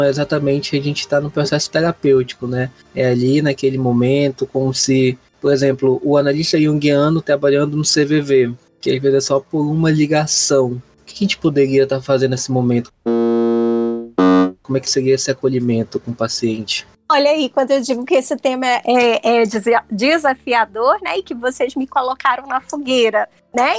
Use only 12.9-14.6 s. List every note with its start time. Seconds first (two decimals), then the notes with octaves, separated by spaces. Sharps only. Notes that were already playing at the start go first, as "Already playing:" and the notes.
13.06 A#2
14.18 F#2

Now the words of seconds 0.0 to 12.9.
é exatamente a gente está no processo terapêutico, né? É ali naquele momento, como se, por exemplo, o analista junguiano trabalhando no CVV, que às vezes é só por uma ligação. O que a gente poderia estar fazendo nesse momento?